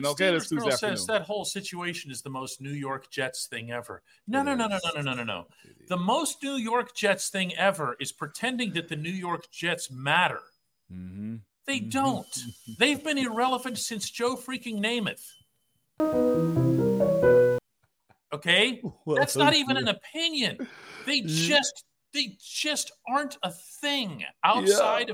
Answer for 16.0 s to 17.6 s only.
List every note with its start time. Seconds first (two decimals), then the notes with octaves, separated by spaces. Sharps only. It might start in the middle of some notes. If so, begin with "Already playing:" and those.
Already playing: D#4
16.12 B3
16.34 E3
16.56 C3 E4
16.78 G3 A#4
17.00 E3 C#5
17.22 B2 B4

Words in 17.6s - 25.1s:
Okay, well, that's not even an opinion. They just they just aren't a thing outside yeah.